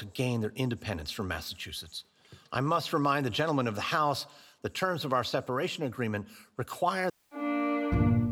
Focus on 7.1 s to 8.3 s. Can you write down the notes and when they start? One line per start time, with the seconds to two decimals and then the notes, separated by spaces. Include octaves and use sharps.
7.35 A#3 D4
7.92 G1 A#2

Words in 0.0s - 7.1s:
gain their independence from Massachusetts. I must remind the gentlemen of the House the terms of our separation agreement require